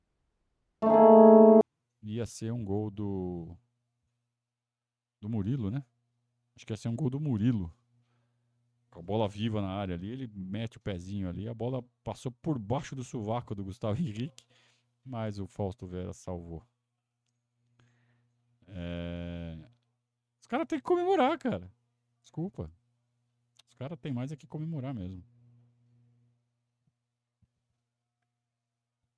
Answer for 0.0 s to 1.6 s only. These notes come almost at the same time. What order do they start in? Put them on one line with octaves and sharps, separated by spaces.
A3 D#4 G#4 A#3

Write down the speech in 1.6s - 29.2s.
Ia ser um gol do. Do Murilo, né? Acho que ia ser um gol do Murilo a bola viva na área ali, ele mete o pezinho ali, a bola passou por baixo do sovaco do Gustavo Henrique, mas o Fausto Vera salvou. É... Os caras têm que comemorar, cara. Desculpa. Os caras têm mais é que comemorar mesmo.